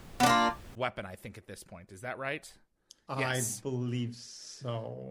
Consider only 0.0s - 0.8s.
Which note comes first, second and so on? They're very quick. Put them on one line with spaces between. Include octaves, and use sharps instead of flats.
B3 D4 A#3 F4